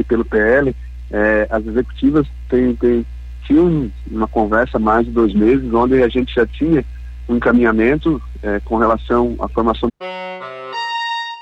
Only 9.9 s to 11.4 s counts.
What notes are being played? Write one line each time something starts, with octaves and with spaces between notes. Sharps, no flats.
F#3
C3
A#5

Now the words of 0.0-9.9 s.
pelo PL. É, as executivas têm, têm, tinham uma conversa há mais de dois meses, onde a gente já tinha um encaminhamento é, com relação à formação